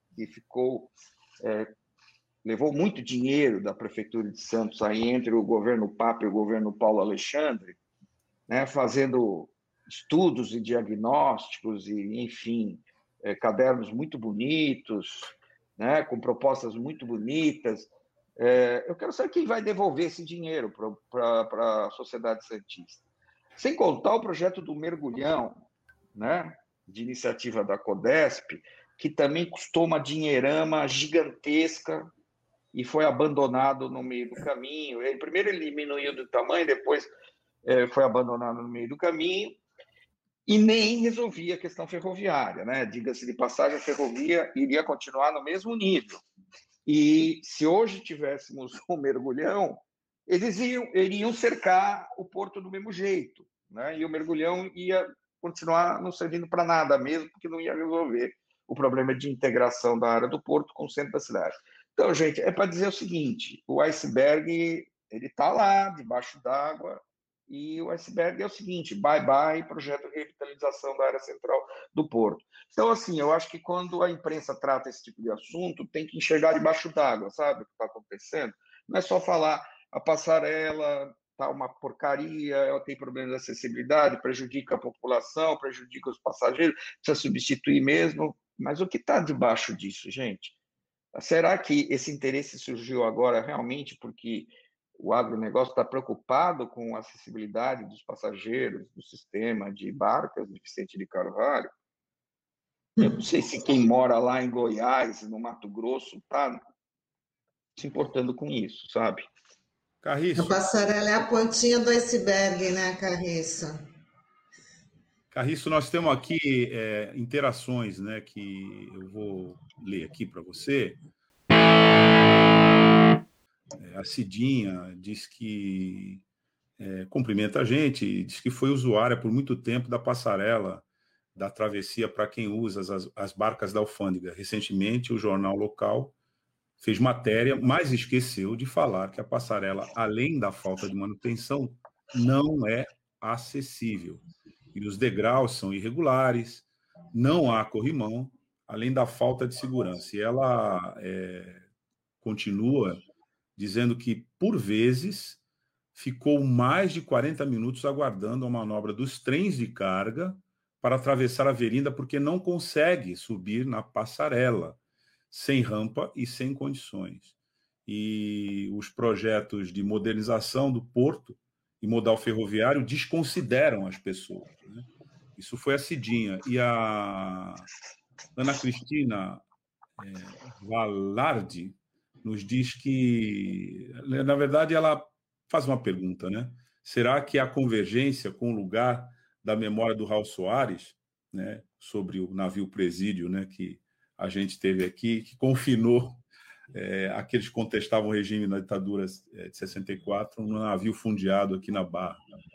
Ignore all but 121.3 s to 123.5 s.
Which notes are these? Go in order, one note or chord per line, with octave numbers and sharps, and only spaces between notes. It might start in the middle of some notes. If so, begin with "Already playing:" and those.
E3 A3